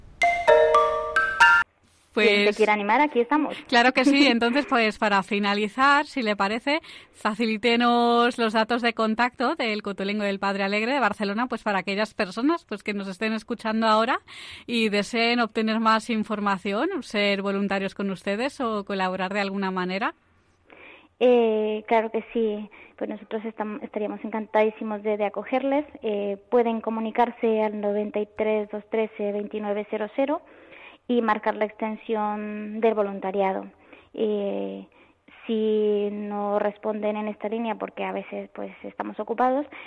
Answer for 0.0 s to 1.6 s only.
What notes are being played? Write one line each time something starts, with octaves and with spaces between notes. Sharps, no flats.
F5 C7
A#4 D5 D#5 A#5
D6
E6 G6
A#5 F6 G6 A6 F7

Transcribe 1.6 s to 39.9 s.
pues, quien te quiera animar, aquí estamos. Claro que sí. Entonces, pues para finalizar, si le parece, facilítenos los datos de contacto del Cotolengo del Padre Alegre de Barcelona, pues para aquellas personas pues que nos estén escuchando ahora y deseen obtener más información, ser voluntarios con ustedes o colaborar de alguna manera. Eh, claro que sí, pues nosotros estamos, estaríamos encantadísimos de, de acogerles. Eh, pueden comunicarse al 93 213 2900 y marcar la extensión del voluntariado. Eh, si no responden en esta línea porque a veces pues estamos ocupados